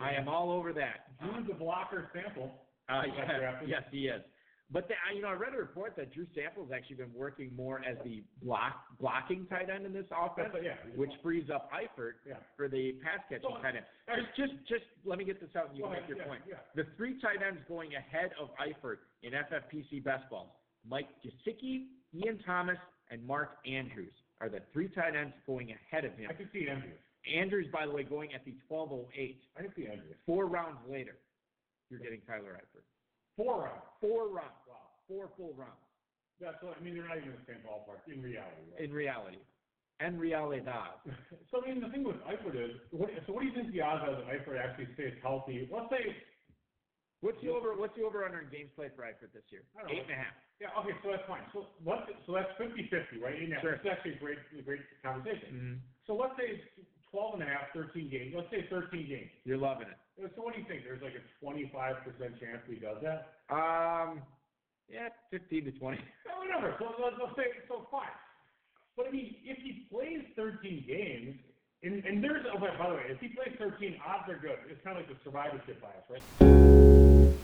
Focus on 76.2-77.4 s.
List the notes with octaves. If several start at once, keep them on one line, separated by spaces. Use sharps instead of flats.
C#2 C#3 F#3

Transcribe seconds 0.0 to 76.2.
I am all over that. Drew's a blocker sample. Uh, yeah, yes, he is. But the, I- you know, I read a report that Drew Sample's actually been working more as the block blocking tight end in this offense, yeah. which frees up Eifert Yeah. for the pass catching So, tight end. Just, just, just let me get this out and you can ahead, make your yeah, point. The three tight ends going ahead of Eifert in FFPC best balls, Mike Gesicki, Ian Thomas, and Mark Andrews are the three tight ends going ahead of him. I can see Andrews. Andrews, by the way, going at the 1208. I can see Andrews. Four rounds later, you're getting Tyler Eifert. Four rounds. Four rounds. Four full rounds. That's what, I mean, they're not even in the same ballpark in reality. Right? In reality. En realidad. so I mean, the thing with Eifert is, what, so what do you think the odds are that Eifert actually stays healthy? Let's say, What's the over what's the over under in games played for Eifert this year? I don't know. Eight and a half. yeah, okay, so that's fine. So what? So that's 50-50, right? Yeah, Sure. That's actually a great, a great conversation. Mm-hmm. So let's say it's 12 and a half, 13 games. Let's say 13 games. You're loving it. So what do you think? There's like a 25% chance he does that? Um yeah, fifteen to twenty. Oh, whatever. So let's, let's so fine. But I mean, if he plays 13 games, and, and there's oh, by the way, if he plays 13, odds are good. It's kind of like the survivorship bias, right?